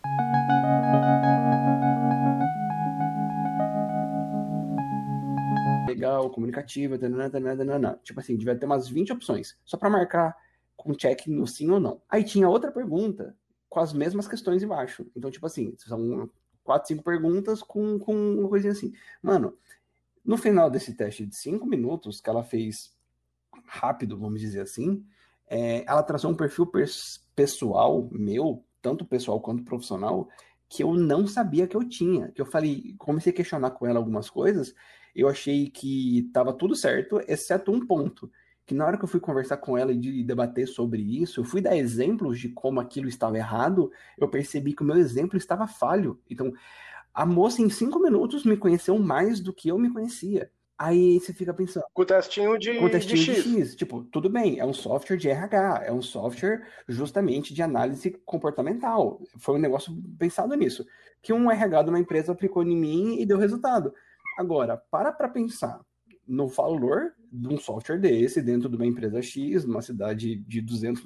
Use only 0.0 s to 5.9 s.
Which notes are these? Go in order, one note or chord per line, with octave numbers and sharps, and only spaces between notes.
C#3 G#5
A#3 F#5
C#3 G#5
C#4 F#5
C#3 D#5
A#3 G#5
C#3 D#5
F#5
C#4
C#3 G#5
A#3
C#3 G#5
C#4
C#3 F#5
A#3
C#3 G#5
C#4
D#3 F#5
G#3
D#3 G#5
C#4
D#3 F#5
G#3
D#3 G#5
C#4 F#5
D#3 D#5
G#3
D#3 F#5
C#4
D#3
G#3
D#3
C#4
C#3 G#5
G#3
C#3
C#4
C#3 G#5
G#3 G#5
C#3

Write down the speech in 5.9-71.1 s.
legal, comunicativa, tanana, tanana, tanana. tipo assim, devia ter umas 20 opções, só para marcar com check no sim ou não. Aí tinha outra pergunta com as mesmas questões embaixo. Então, tipo assim, são quatro, cinco perguntas com, com uma coisinha assim. Mano, no final desse teste de cinco minutos, que ela fez rápido, vamos dizer assim, é, ela traçou um perfil pessoal meu, tanto pessoal quanto profissional, que eu não sabia que eu tinha. Que eu falei, comecei a questionar com ela algumas coisas, eu achei que estava tudo certo, exceto um ponto. Que na hora que eu fui conversar com ela e de debater sobre isso, eu fui dar exemplos de como aquilo estava errado, eu percebi que o meu exemplo estava falho. Então, a moça em cinco minutos me conheceu mais do que eu me conhecia. Aí você fica pensando. Com o testinho de, com o testinho de, X. de X. Tipo, tudo bem, é um software de RH, é um software justamente de análise comportamental. Foi um negócio pensado nisso. Que um RH de uma empresa aplicou em mim e deu resultado. Agora, para para pensar no valor de um software desse dentro de uma empresa X, numa cidade de 200